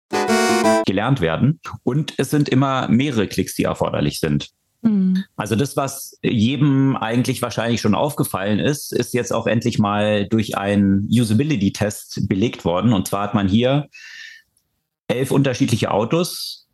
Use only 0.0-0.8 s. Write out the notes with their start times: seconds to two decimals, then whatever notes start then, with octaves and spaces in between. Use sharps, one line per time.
0.13 G#3 D4 F#4 B4
0.28 A3 A#3 F#4
0.49 F4
0.64 A3 E4 G5 B5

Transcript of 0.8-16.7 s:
gelernt werden. Und es sind immer mehrere Klicks, die erforderlich sind. Mhm. Also das, was jedem eigentlich wahrscheinlich schon aufgefallen ist, ist jetzt auch endlich mal durch einen Usability-Test belegt worden. Und zwar hat man hier elf unterschiedliche Autos